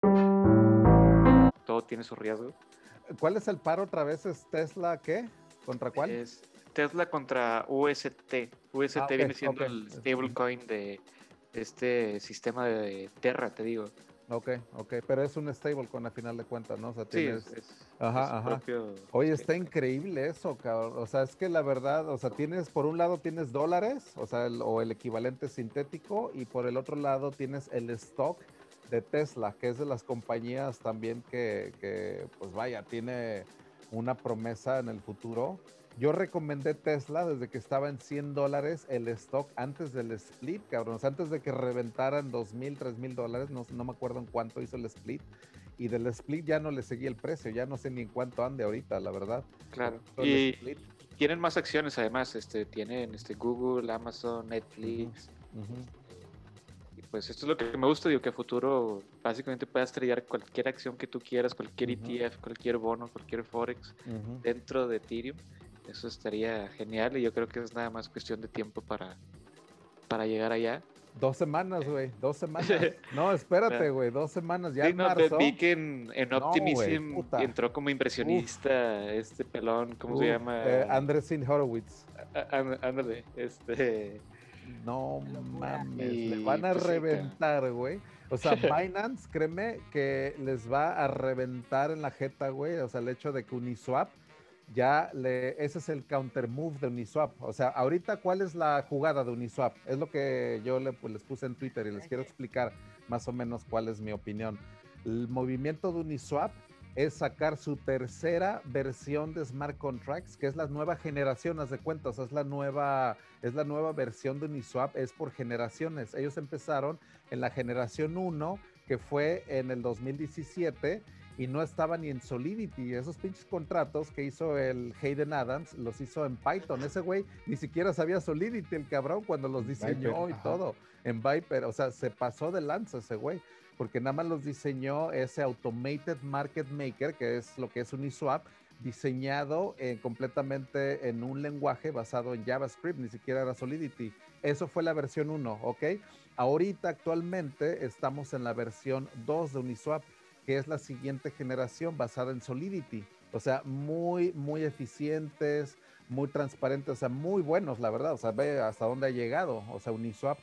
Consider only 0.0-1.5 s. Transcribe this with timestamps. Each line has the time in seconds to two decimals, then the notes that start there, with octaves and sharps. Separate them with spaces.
0.03 G3
0.44 A2
0.85 A1
1.25 C4